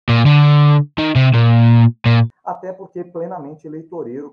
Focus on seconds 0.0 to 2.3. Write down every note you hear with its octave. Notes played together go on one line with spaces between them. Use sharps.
A#2
D3
D#3
C3
A#2
A#2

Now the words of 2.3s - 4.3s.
até porque plenamente eleitoreiro,